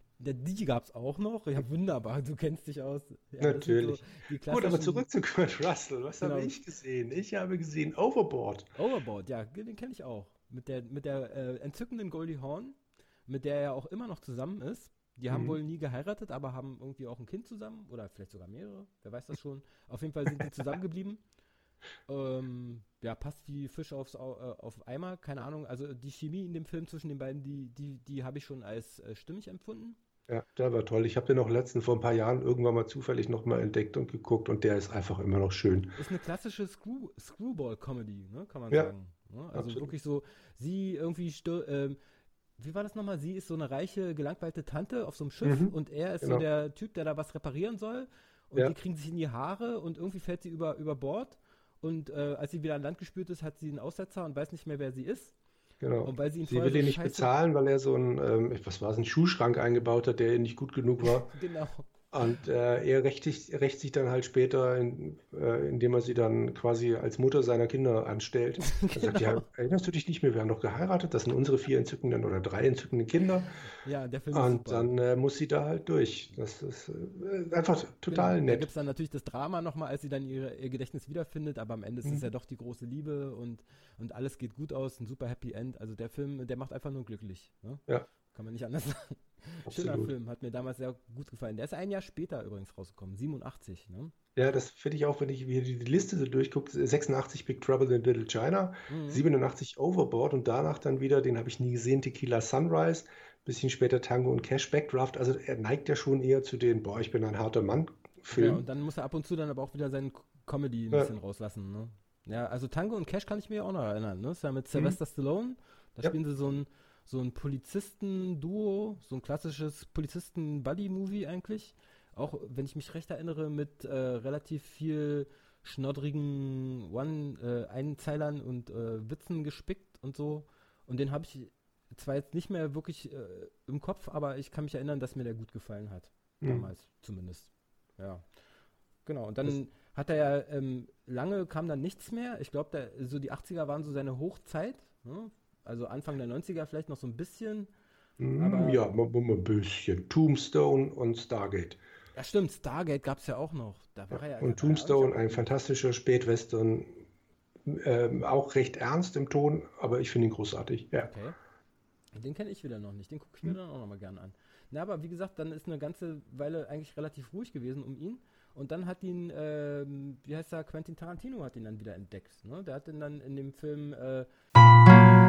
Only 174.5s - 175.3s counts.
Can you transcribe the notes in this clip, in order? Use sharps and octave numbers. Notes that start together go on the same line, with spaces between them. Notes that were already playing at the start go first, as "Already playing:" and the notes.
A#2 B5
F#3 A#3